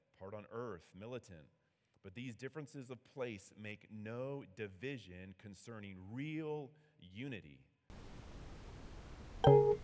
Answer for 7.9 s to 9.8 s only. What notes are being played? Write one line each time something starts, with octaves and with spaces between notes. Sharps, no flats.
C#3 G#4 A#4 G5